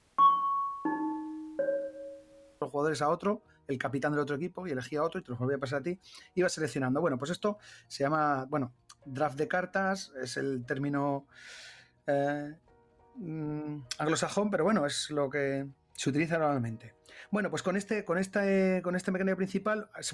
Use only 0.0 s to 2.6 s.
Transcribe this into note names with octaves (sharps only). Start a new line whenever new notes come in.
C#6
D#4
C#5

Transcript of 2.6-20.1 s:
los jugadores a otro, el capitán del otro equipo, y elegía a otro y te los volvía a pasar a ti, ibas seleccionando. Bueno, pues esto se llama, bueno, draft de cartas, es el término... Eh, Mm, anglosajón, pero bueno, es lo que se utiliza normalmente. Bueno, pues con este, con este, con este mecánico principal se